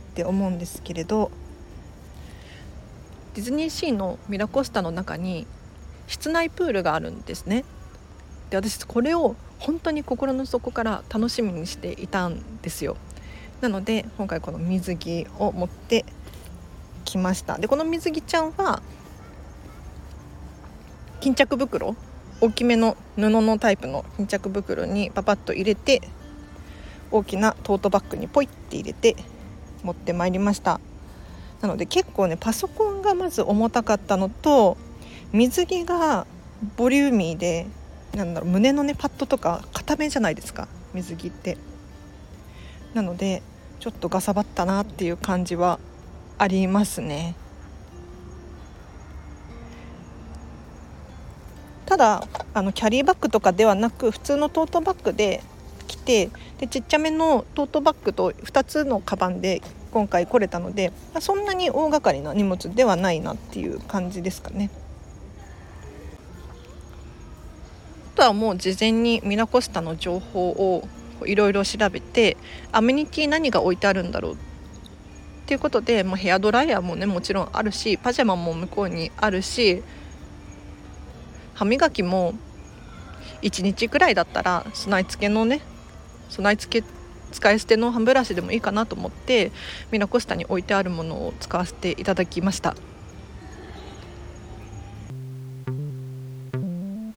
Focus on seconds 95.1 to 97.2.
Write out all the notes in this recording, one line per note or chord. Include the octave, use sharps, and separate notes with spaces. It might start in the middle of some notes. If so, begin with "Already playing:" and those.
Already playing: C3
C3
D3
C3
C3
G3
F3
G3
A3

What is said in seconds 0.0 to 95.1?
て思うんですけれどディズニーシーのミラコスタの中に室内プールがあるんですね。で私これを本当に心の底から楽しみにしていたんですよ。なので今回この水着を持ってきました。でこの水着ちゃんは巾着袋大きめの布のタイプの巾着袋にパパッと入れて大きなトートバッグにポイって入れて持ってまいりました。なので結構ねパソコンがまず重たかったのと水着がボリューミーでなんだろう胸のねパッドとか硬めじゃないですか水着って。なのでちょっとガサバったなっていう感じはありますねただあのキャリーバッグとかではなく普通のトートバッグで 来てでちっちゃめのトートバッグと2つのカバンで 今回来れたのでそんなに大掛かりな荷物ではないなっていう感じですかね。とはもう事前にミラコスタの情報をいろいろ調べてアメニティ何が置いてあるんだろうっっていうことで、まあ、ヘアドライヤーもねもちろんあるしパジャマも向こうにあるし歯磨きも 1日くらいだったら備え付けのね 備え付け使い捨ての歯ブラシでもいいかなと思ってミラコスタに置いてあるものを使わせていただきました。